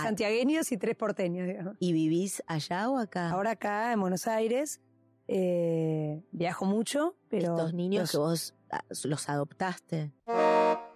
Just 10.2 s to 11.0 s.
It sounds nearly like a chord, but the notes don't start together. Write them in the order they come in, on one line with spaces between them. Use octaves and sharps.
A#3 F#3 D#4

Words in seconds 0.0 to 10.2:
Ah. santiagueños y tres porteños, digamos. ¿Y vivís allá o acá? Ahora acá en Buenos Aires eh, viajo mucho, pero Estos niños los- que vos ah, los adoptaste.